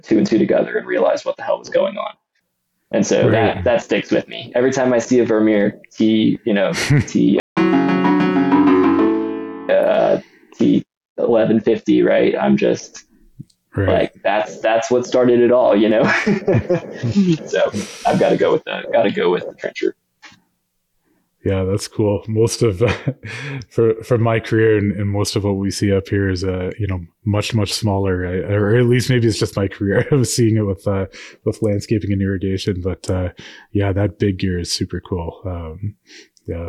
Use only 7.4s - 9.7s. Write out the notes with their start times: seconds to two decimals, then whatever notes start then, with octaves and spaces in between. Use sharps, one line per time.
7.57 F#3 E4
7.73 C#3
7.88 F#3
8.04 F#3 D4
8.20 F#3
8.36 C#3
8.51 F#2 D4
8.67 F#2 F#4
8.83 F#2 E4
8.99 A3 E4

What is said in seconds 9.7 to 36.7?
uh, T eleven fifty, right? I'm just right. like that's that's what started it all, you know. so I've got to go with the got to go with the trencher. Yeah, that's cool. Most of uh, for for my career and, and, most of what we see up here is uh you know much much smaller, uh, or at least maybe it's just my career. of seeing it with uh with landscaping and irrigation, but uh yeah, that big gear is super cool. Um, yeah.